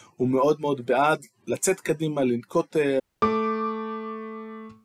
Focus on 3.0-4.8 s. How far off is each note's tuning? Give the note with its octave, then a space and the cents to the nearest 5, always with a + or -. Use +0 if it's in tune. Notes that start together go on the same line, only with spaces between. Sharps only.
A3 +0 D6 +0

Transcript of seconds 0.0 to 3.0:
הוא מאוד מאוד בעד לצאת קדימה, לנקוט uh,